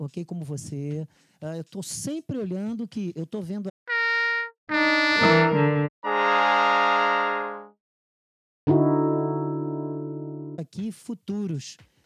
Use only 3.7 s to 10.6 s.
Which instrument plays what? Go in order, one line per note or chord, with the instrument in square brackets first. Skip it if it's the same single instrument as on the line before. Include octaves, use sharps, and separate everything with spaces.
[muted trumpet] A#4
[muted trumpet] D4 [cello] D#4
[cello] E3 A#4
D3
[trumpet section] G#3 D4 G#4 C5 F5 A#5
[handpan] D3 D#4 E4 F#4